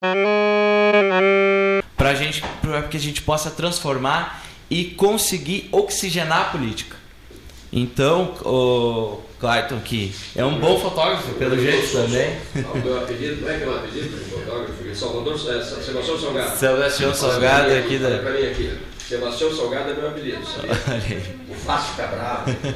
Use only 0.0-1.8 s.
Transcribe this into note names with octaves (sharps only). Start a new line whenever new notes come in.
F#3
G3
G#3
G#3
G3
F#3
G3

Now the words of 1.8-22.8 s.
para gente, pra que a gente possa transformar e conseguir oxigenar a política. Então, o Clayton, que é um bom fotógrafo, pelo jeito também. O meu apelido, como é que é o apelido do fotógrafo? Salvador, é, Sebastião Salgado. Sebastião Salgado aqui da. Mim aqui. Sebastião Salgado é meu apelido. O Fácil fica bravo.